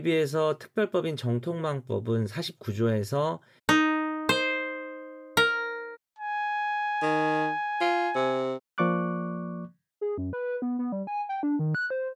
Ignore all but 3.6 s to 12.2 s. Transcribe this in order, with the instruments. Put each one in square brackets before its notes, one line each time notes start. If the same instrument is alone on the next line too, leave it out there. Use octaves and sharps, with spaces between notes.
[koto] D#4
C5
A#4
[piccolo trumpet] G#5
[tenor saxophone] D#3
F4
C3
[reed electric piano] F3 A#3 D5 C#6 D6 F#6
[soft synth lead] G#4
F#2
B4
B3
B3
G3
G#5
G5
D4
D#3
F#6
C5